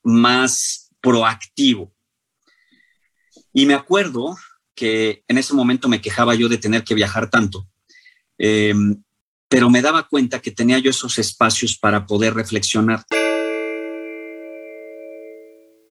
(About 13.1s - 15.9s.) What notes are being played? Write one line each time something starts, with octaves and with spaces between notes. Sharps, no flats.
E4 A4 C#5 D#5 C7 D7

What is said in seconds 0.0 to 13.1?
más proactivo? Y me acuerdo que en ese momento me quejaba yo de tener que viajar tanto, pero me daba cuenta que tenía yo esos espacios para poder reflexionar,